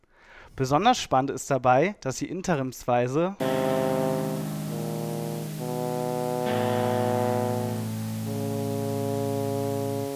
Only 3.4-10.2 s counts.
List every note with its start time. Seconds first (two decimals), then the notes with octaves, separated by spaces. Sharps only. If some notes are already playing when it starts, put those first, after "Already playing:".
Already playing: C3 D#3 G#3 C#4 E4
4.69 A#2
5.58 B2
6.46 A2 E3 A3
8.24 C#3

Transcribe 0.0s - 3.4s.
Besonders spannend ist dabei, dass sie interimsweise